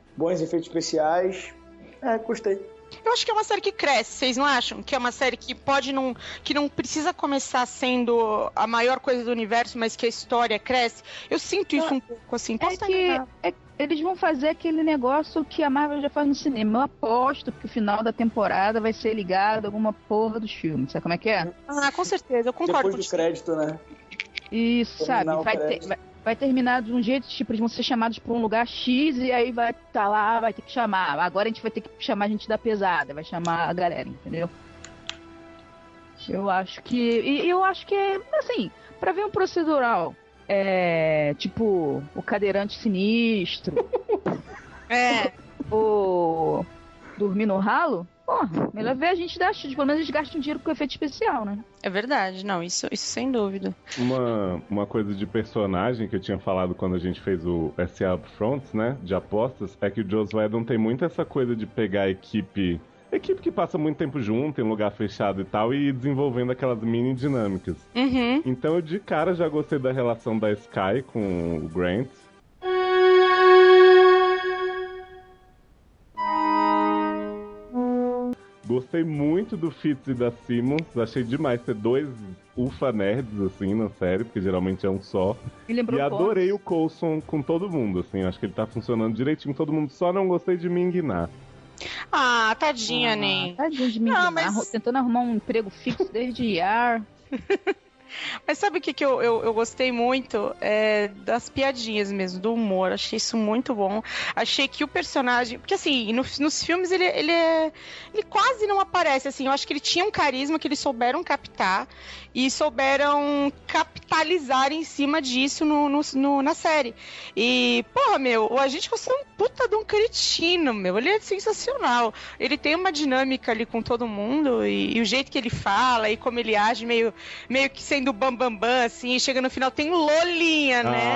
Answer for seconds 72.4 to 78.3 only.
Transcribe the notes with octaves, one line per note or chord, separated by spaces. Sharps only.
F#4 G#6
G#3 D#4 B5
B3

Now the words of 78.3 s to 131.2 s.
Gostei muito do Fitz e da Simmons. Achei demais ter dois ufa nerds, assim, na série, porque geralmente é um só. E, e adorei o Coulson com todo mundo, assim. Acho que ele tá funcionando direitinho com todo mundo. Só não gostei de Ming-Na. Ah, tadinha, ah, nem. Tadinha de Ming-Na. Mas... Tentando arrumar um emprego fixo desde IAR. Mas sabe o que, que eu, eu, eu gostei muito? É, das piadinhas mesmo, do humor. Achei isso muito bom. Achei que o personagem. Porque assim, no, nos filmes ele, ele é. Ele quase não aparece, assim. Eu acho que ele tinha um carisma que eles souberam captar e souberam capitalizar em cima disso no, no, no na série. E, porra, meu, o agente você é um puta de um cretino, meu. Ele é sensacional. Ele tem uma dinâmica ali com todo mundo e, e o jeito que ele fala e como ele age, meio, meio que sendo bambambam, bam, bam, assim, e chega no final, tem Lolinha, né?